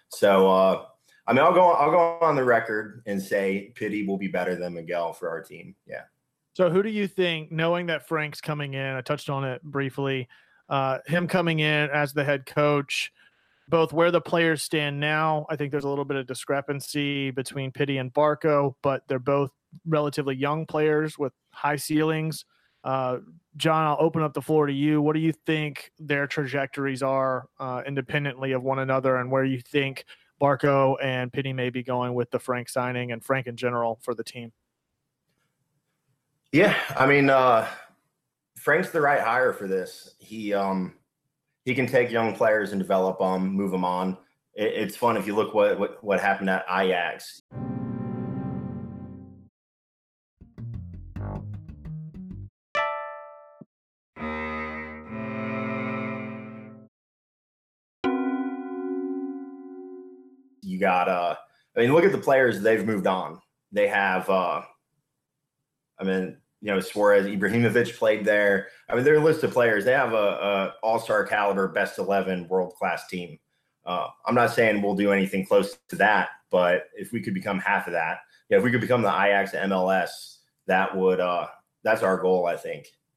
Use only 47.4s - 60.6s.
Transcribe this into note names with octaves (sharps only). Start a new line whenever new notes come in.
F#1 B1 A2 G3 C4
A#3
A#2
F2
F1
G1
G#2
D#3
D2
D#3
F#3
G1
D5 E5 A5
D#2 D#3
A2 C3
C4 C#4 F#4